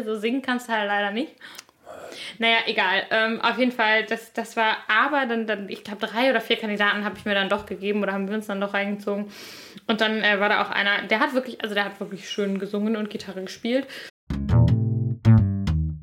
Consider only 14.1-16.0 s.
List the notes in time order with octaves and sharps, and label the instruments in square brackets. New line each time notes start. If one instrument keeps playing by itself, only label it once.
[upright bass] C#2 G#3
E2 A#2
A2 C3
A2
G2
D#2